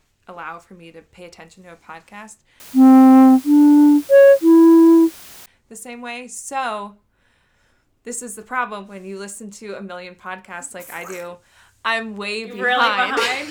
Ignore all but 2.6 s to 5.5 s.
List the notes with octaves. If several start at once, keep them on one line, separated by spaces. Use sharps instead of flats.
C4
D4
C#5
E4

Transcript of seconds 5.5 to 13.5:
the same way. So this is the problem when you listen to a million podcasts like I do. I'm way behind. Really behind?